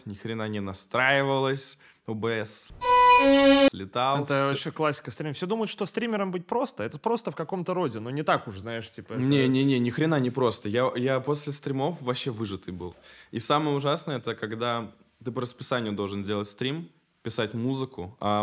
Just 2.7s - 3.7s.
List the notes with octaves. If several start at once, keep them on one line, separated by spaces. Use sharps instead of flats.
B4
C#4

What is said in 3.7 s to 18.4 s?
слетал. Это всё- вообще классика стримера. Все думают, что стримером быть просто. Это просто в каком-то роде, но не так уж, знаешь, типа... это- Не-не-не, ни хрена не просто. Я, я после стримов вообще выжатый был. И самое ужасное, это когда ты по расписанию должен делать стрим, писать музыку, а